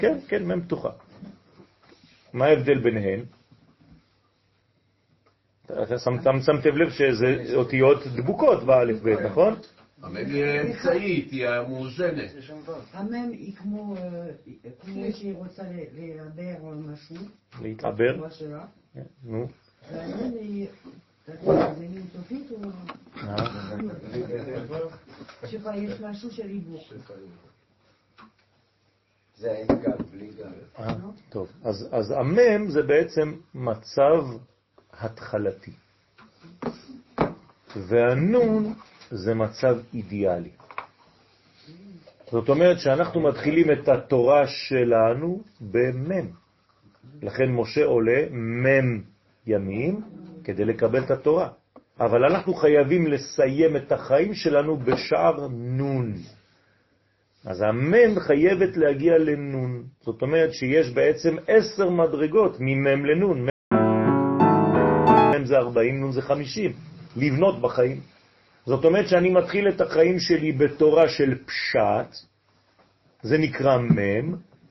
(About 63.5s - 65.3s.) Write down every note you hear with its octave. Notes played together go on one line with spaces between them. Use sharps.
A2 F#3 A3 E4
C#3 F#3 C#4
G#2 D#3 F#3 A3 E4 A5
D#2 D#3 G#3 B3 D#4
B2 A3 D#4 A5
G#5